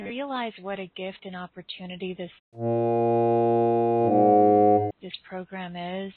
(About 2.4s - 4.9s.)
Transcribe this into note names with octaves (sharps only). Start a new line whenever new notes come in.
A#2
G#2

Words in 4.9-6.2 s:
this program is